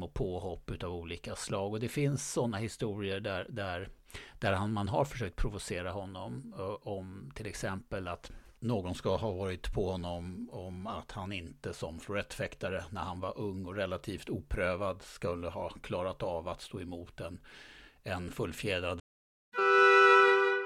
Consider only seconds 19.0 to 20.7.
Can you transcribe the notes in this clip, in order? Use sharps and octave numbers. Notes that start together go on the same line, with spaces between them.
G4 B4 E6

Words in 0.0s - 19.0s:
och påhopp utav olika slag. Och det finns sådana historier där, där, där han, man har försökt provocera honom. Om till exempel att någon ska ha varit på honom om att han inte som florettfäktare när han var ung och relativt oprövad skulle ha klarat av att stå emot en, en fullfjädrad